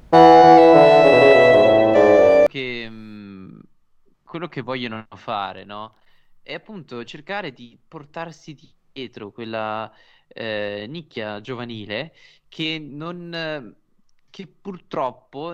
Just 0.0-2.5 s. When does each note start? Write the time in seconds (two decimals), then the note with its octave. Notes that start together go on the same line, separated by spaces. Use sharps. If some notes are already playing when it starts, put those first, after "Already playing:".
0.13 E3 F#5
0.43 E3
0.58 E5
0.74 D3
1.04 C#3
1.12 B2
1.21 C#3
1.34 B2
1.53 G#2
1.64 A2
1.94 G#2 D5
2.18 F#2